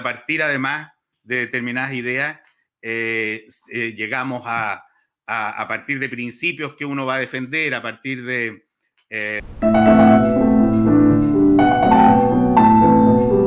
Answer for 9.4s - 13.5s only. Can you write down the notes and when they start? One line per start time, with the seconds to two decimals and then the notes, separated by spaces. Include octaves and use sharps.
9.62 A2 E5
9.74 F#5
9.86 E3 A3 C4 E5
9.99 F#5
10.10 B2 E5
10.36 A3 C4
10.60 A2
10.85 E3 A3 D4
11.09 D3
11.34 G3 D4
11.59 B2 F#5
11.71 F#5
11.82 F#3 A3 C4 F#5
11.91 A5
11.95 G5
12.07 B2
12.31 F#3 B3
12.57 A2 A5
12.81 E3 A3 C4
13.06 B2
13.30 G3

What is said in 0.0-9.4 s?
a partir además de determinadas ideas eh, eh, llegamos a, a, partir de principios que uno va a defender, a partir de